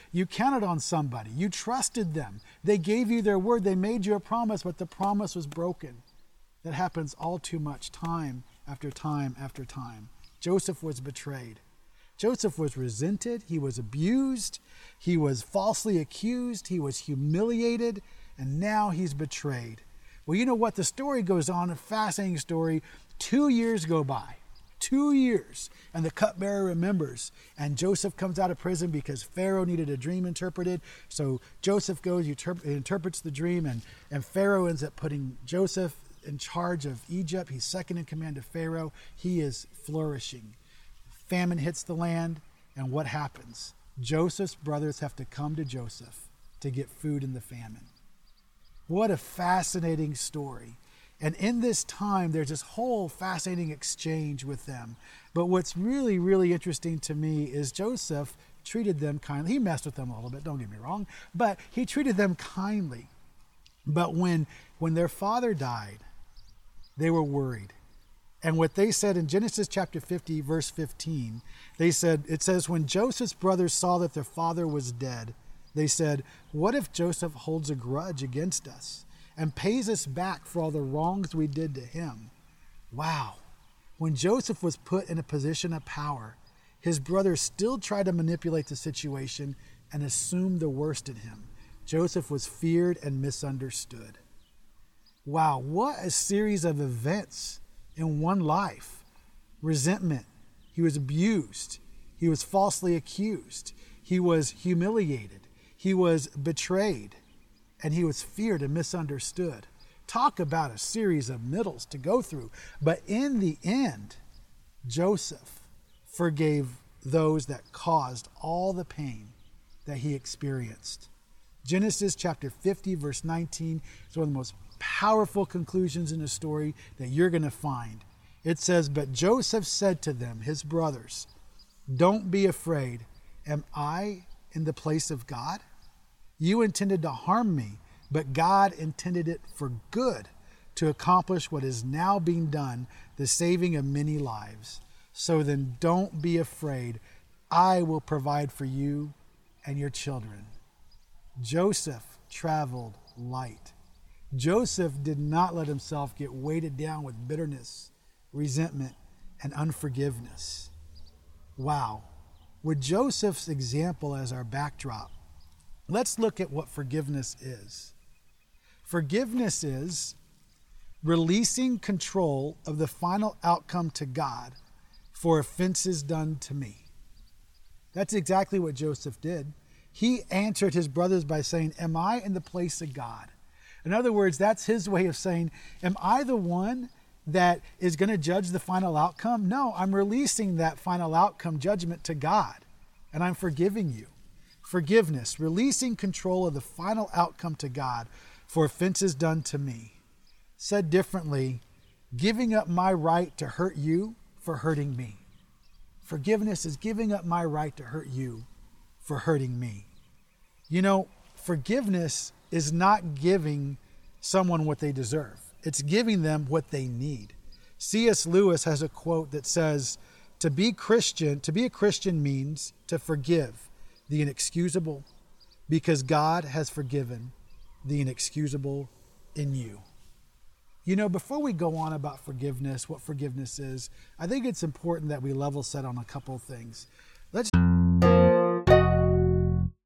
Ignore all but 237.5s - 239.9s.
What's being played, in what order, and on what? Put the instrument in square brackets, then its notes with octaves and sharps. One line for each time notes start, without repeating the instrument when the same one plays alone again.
[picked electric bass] F2
[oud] F3 A#3
[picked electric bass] F1 [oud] F#4 D#5